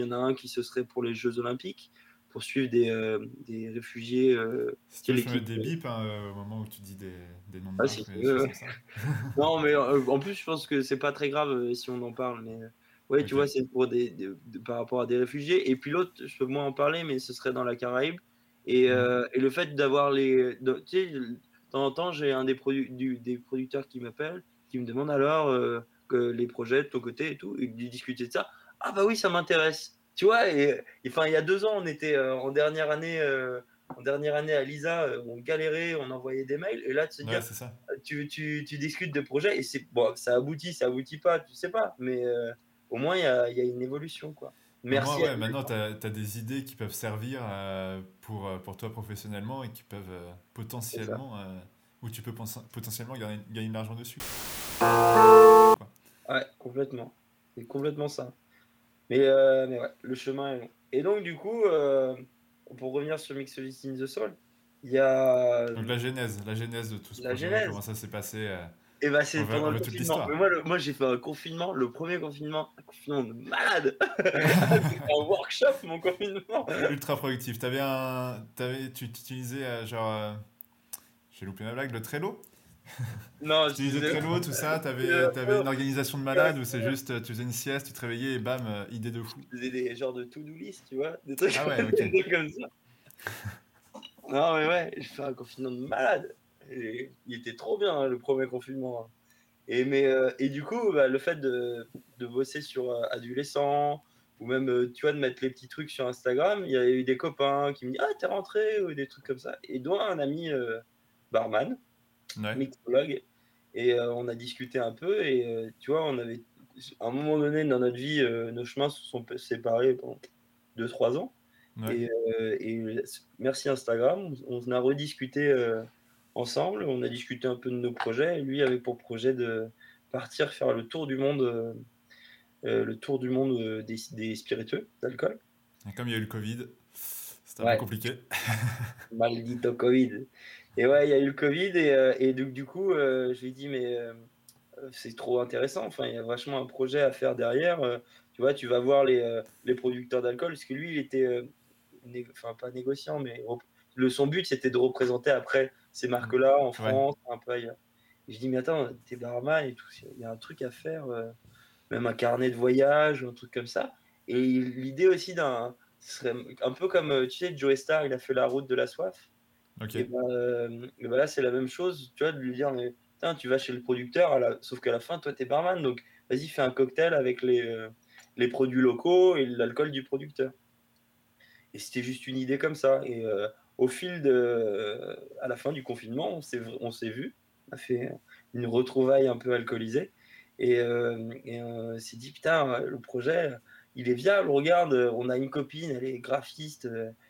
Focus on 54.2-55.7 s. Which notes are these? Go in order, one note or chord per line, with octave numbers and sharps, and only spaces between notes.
A#2 F3
A3 A4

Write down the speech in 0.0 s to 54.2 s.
en a un qui se serait pour les Jeux Olympiques, pour suivre des, euh, des réfugiés. si tu veux des bips hein, au moment où tu dis des, des noms de ah, Non, mais en plus, je pense que c'est pas très grave si on en parle, mais. Ouais, tu vois, c'est pour des, par rapport à des réfugiés. Et puis l'autre, je peux moins en parler, mais ce serait dans la Caraïbe. Et, mhm. et le fait d'avoir les. tu sais, de temps en temps, j'ai un des, du, des producteurs qui m'appelle, qui me demande alors les projets de ton côté et tout, et de discuter de ça. Ah bah oui, ça m'intéresse. Tu vois, et enfin, il y a deux ans, on était euh, en dernière année. Euh, en dernière année à Lisa, euh, on galérait, on envoyait des mails, et là, tu, ça. tu, tu, tu, discutes de projets, et c'est bon, ça aboutit, ça aboutit pas, tu sais pas, mais au moins, il y a, y a, une évolution. quoi. Merci. maintenant, tu as, des idées qui peuvent servir pour, pour toi professionnellement et qui peuvent potentiellement, où tu peux potentiellement gagner, gagner de l'argent dessus.